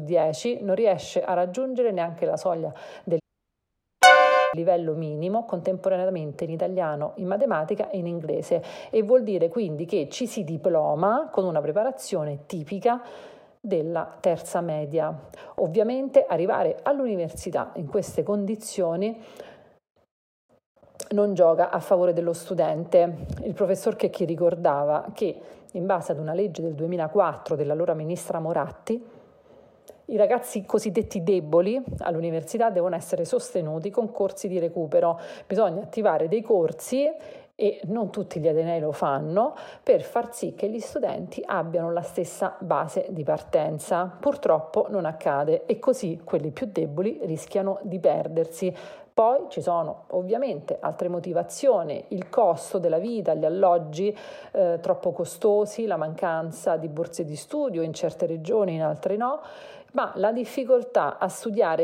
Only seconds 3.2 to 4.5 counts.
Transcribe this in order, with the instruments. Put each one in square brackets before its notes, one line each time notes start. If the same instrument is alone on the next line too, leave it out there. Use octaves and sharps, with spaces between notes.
[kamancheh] C5 D5 [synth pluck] F#5